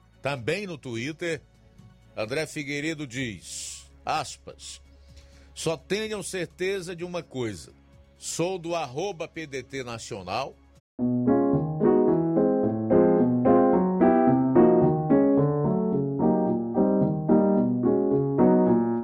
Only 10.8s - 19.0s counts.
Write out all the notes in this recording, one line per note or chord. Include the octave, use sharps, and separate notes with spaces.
B2
G#3 C#4 F4
D#3
G#3 B3 D#4 F#4
E3
G#3 C4
A2
F3 G#3 C4
B2
G#3 C4 F4
F#3
B3 E4 G4
C3
F3 A#3 D#4 F#4
D#3
G#3 C#4
D3
F#3 A3
C#3
F#3 A#3 D#4 G4
A#2
G3 C4 D#4 G4
D#3
G3 A#3 D#4
B2
G#3 C#4 F#4
C#3
F#3 B3 D#4 F#4
A#2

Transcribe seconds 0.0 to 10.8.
também no Twitter, André Figueiredo diz: aspas, só tenham certeza de uma coisa. Sou do arroba PDT Nacional,